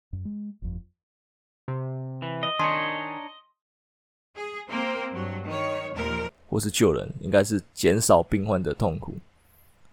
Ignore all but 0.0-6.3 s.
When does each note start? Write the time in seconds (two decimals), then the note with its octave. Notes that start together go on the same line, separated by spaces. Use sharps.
0.13 F#2
0.25 G#3
0.62 G1 F2
1.68 C3
2.22 E3
2.43 D#5
2.59 D#3 D4 D#4 C#5 G#5 C6
4.36 G#4
4.67 A#3 C4 A#4 C5
5.11 G2 F#3
5.45 D#3 C#5
5.95 D#2 A#2 F3 A#4